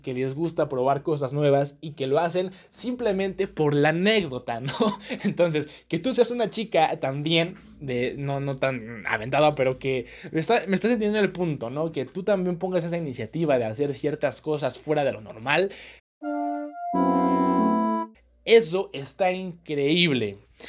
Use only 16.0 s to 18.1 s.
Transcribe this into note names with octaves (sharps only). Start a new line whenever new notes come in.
D4 F5
F#2 B3 C4 E4
A3